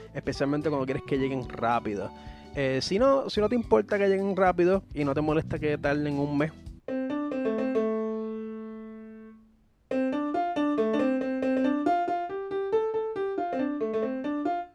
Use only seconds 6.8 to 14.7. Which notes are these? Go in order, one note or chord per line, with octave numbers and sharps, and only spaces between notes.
C4
D4
C4
A3
C4
A3
C4
D4
F4
D4
A3
D4
C4
C4
C4
C4
D4
F4
F4
G4
G4
A4
A4
G4
F4
C4
D4
A3
A3
C4
D4
F4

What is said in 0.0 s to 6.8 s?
Especialmente cuando quieres que lleguen rápido. Eh, si, no, si no te importa que lleguen rápido y no te molesta que tarden un mes